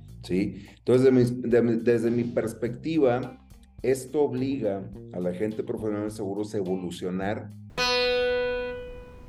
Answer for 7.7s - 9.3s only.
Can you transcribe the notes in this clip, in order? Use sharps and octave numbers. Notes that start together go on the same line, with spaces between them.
B3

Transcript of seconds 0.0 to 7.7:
¿sí? Entonces, desde mi, perspectiva, esto obliga a la gente profesional de seguros a evolucionar